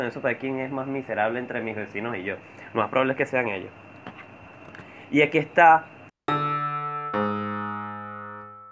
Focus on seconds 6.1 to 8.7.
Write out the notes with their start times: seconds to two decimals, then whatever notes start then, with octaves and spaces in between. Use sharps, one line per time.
6.28 D3 E6
7.14 G#2